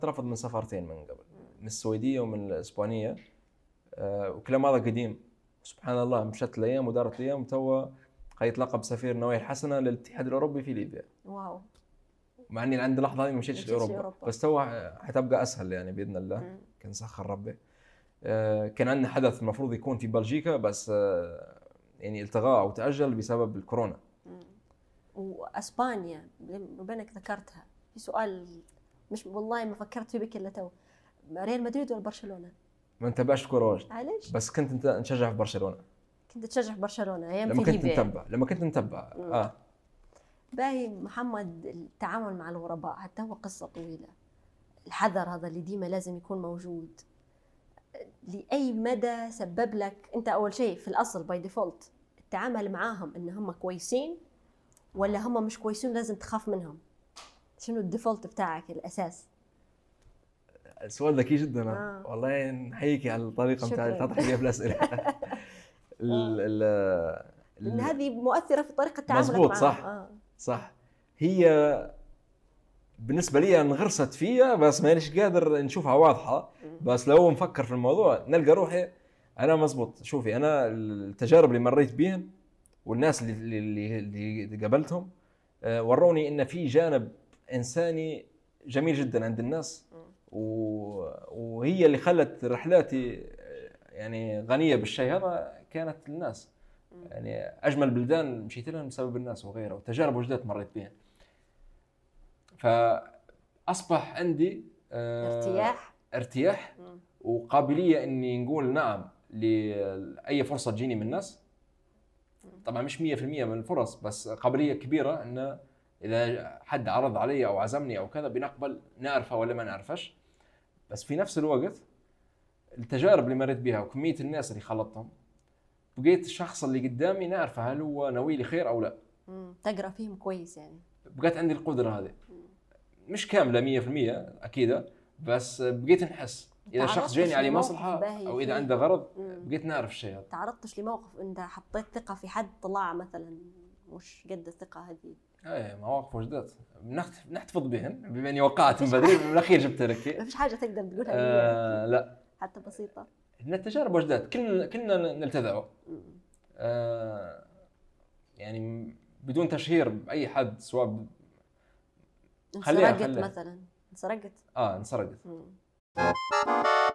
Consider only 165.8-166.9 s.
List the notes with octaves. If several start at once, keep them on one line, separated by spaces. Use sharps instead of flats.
F2 B2 F3 F4 C5 G#5
C6
G#4 D5 A5 A#5 E6 F6
A#3 B3 D4 F4 G#4
F#4 A4 D5 D#5 F5 F#5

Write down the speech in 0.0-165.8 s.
رفض من سفرتين من قبل من السويدية ومن الإسبانية. آه، وكلام هذا قديم. سبحان الله مشت الأيام ودارت الأيام توا خذيت لقب سفير النوايا الحسنه للاتحاد الأوروبي في ليبيا. wow. مع إني عند اللحظة هذه ما مشيتش لأوروبا. بس تو حتبقى أسهل يعني بإذن الله. كان سهل ربي. آه، كان عندنا حدث المفروض يكون في بلجيكا بس آه، يعني التغى أو تأجل بسبب الكورونا. وأسبانيا بما بينك ذكرتها. في سؤال مش والله ما فكرت فيه بك إلا تو. ريال مدريد ولا برشلونة؟ ما انتبهش كوره واجد بس كنت انت نشجع في برشلونة. كنت تشجع برشلونة أيام لما في كنت نتبع لما كنت نتبع آه. باهي محمد التعامل مع الغرباء حتى هو قصة طويلة. الحذر هذا اللي ديما لازم يكون موجود. لأي مدى سبب لك؟ أنت أول شيء في الأصل by default التعامل معاهم إن هم كويسين ولا هم مش كويسين لازم تخاف منهم؟ شنو ال default بتاعك الأساس؟ السؤال ذكي جدا. آه. والله نحييكي على الطريقة. بتاعت تطرحي فيها في الاسئله ال- ال- لأن هذه مؤثرة في طريقة تعاملك معاهم صح. آه. صح. هي بالنسبة لي انغرست فيا بس مانيش قادر نشوفها واضحة. بس لو نفكر في الموضوع نلقى روحي. أنا مزبوط شوفي أنا التجارب اللي مريت بيهم والناس اللي اللي, اللي قابلتهم آه، وروني إن في جانب إنساني جميل جدا عند الناس وهي اللي خلت رحلاتي آه، يعني غنية بالشيء هذا كانت الناس يعني أجمل بلدان مشيت لها بسبب الناس وغيرها وتجارب وجدات مريت بها. فأصبح عندي آه، ارتياح. ارتياح. وقابلية إني نقول نعم لأي فرصة تجيني من الناس. طبعا مش 100% من الفرص بس قابلية كبيرة ان إذا حد عرض علي أو عزمني أو كذا بنقبل نعرفه ولا ما نعرفش. بس في نفس الوقت التجارب اللي مريت بها وكمية الناس اللي خلطتهم بقيت الشخص اللي قدامي نعرفه هل هو ناوي لي خير أو لا. تقرأ فيهم كويس يعني. بقيت عندي القدرة هذه. مش كاملة 100% أكيد بس بقيت نحس. إذا شخص جاني عليه مصلحة أو إذا؟ عنده غرض. بقيت نعرف الشيء هذا تعرضتش لموقف إنت حطيت ثقة في حد طلع مثلا مش قد الثقة هذه؟ إيه مواقف وجدات بنحت- بنحتفظ بهن بما إني وقعت من بدري بالاخير جبت لك. ما فيش حاجة تقدر تقولها آه لا. حتى بسيطة. إن التجارب وجدات كلنا كلنا نلتذعوا. مم. آه يعني بدون تشهير بأي حد سواء ب... خليها- انسرقت. مثلا؟ انسرقت؟ آه انسرقت.